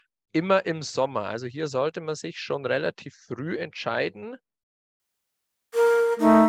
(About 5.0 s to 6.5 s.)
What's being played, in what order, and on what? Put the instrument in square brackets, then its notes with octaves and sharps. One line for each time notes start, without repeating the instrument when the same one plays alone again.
[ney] A#4
[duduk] A3 [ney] D#4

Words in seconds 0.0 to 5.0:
immer im Sommer. Also hier sollte man sich schon relativ früh entscheiden,